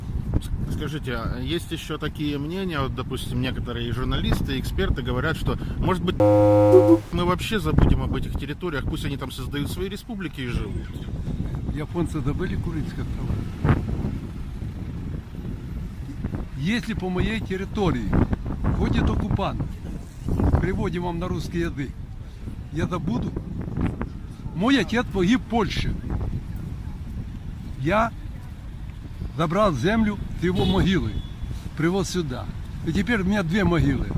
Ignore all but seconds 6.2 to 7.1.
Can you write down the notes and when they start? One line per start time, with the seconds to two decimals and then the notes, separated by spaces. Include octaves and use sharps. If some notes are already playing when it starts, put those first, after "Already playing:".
Already playing: G#2
6.72 F#4
6.88 E4